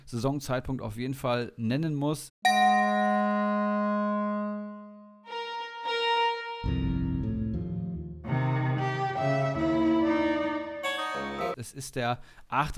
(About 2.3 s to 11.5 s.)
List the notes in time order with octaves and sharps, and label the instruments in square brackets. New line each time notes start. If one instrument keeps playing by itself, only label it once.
[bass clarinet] G#3 [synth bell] F#5 A#6
[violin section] A#4
A#4
[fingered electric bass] G1 C2 F2
A2
D#2 F3
[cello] C3 D#3
G4
C#3 E5
D#2 E4
D#4 D5
[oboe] C#5 [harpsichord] F#5 A5 C#6
[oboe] D#4
[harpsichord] C#2
[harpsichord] D#2 F3 [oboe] E5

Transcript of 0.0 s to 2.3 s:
Saisonzeitpunkt auf jeden Fall nennen muss.